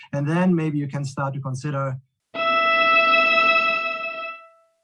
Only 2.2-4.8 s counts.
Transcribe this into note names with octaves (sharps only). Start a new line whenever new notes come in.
E5 E6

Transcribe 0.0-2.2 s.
And then maybe you can start to consider